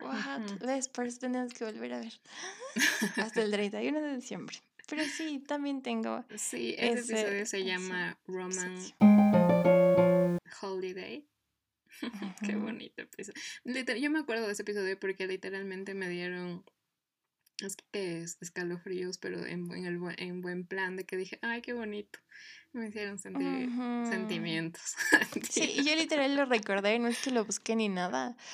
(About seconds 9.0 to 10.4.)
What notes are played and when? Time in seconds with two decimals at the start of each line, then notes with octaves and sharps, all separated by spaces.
9.01 G#3 G5
9.18 G5
9.33 F3 D#5
9.49 D5
9.64 F3 C#5
9.97 F3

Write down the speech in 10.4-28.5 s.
Holiday. Qué bonito episodio. Yo me acuerdo de ese episodio porque literalmente me dieron es que es escalofríos, pero en, en, el, en buen plan, de que dije, ay, qué bonito. Me hicieron sentir sentimientos. sí, y yo literal lo recordé, no es que lo busqué ni nada,